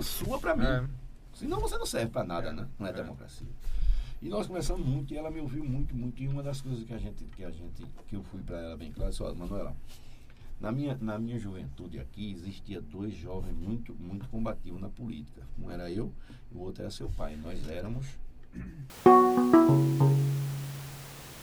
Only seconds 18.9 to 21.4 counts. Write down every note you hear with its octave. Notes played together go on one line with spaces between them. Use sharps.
B3 F#4
B3
E4
C#3
C#3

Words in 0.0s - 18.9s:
sua para mim. É. Senão você não serve para nada, né? Não é, É. democracia. E nós conversamos muito e ela me ouviu muito, muito. E uma das coisas que a gente, que a gente, que eu fui para ela bem claro, disse, olha, Manuela, na minha, na minha juventude aqui existia dois jovens muito, muito combativos na política. Um era eu e o outro era seu pai. Nós éramos